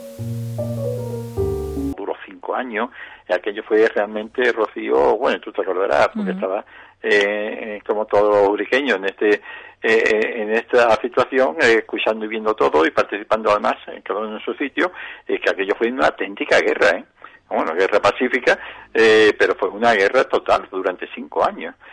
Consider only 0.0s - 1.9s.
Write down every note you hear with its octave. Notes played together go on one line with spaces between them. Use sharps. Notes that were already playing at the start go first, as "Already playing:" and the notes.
Already playing: A#3 C#5
A#2
A#2 D5
C#5
B4
A#3
A#4
D2 G4
C#3